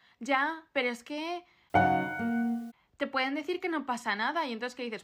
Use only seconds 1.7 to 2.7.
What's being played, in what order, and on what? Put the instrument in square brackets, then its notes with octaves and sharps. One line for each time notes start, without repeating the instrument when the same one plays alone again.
[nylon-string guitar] C#3 F#3 D#4 [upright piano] F5 F#5
[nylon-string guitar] A#3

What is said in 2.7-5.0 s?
te pueden decir que no pasa nada y entonces ¿qué dices?